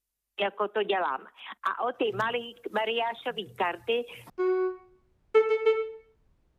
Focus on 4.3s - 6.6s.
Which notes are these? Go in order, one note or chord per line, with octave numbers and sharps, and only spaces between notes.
F#4
A4
A4
A4